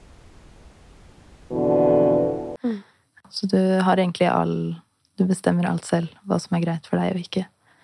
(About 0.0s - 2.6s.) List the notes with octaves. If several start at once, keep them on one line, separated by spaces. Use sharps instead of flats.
F2 B2 D3 E3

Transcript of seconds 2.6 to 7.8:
Mm. Så du har egentlig all Du bestemmer alt selv, hva som er greit for deg og ikke.